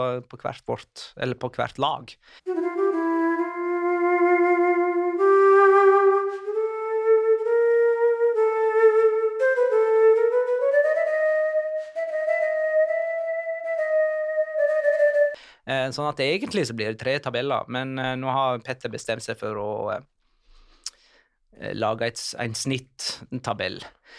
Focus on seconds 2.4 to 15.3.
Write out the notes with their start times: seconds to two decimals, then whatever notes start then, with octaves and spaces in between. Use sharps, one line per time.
2.47 F#4
2.55 E4
2.62 F4
2.77 G4
2.92 E4
3.38 F4
5.18 G4
6.45 G#4
6.53 A4
7.38 A4
7.44 A#4
8.35 A4
9.40 C5
9.56 B4
9.71 A4
10.16 A#4
10.31 B4
10.46 B4
10.61 C#5
10.72 D5
10.83 D#5
10.95 E5
11.06 D#5
11.96 E5
12.08 E5
12.11 D#5
12.27 E5
12.41 D#5
12.87 E5
13.64 E5
13.78 D#5
14.57 D5
14.68 D#5
14.83 D5
14.92 D#5
14.98 D5
15.14 D5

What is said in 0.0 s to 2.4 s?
på hvert vårt, eller på hvert lag.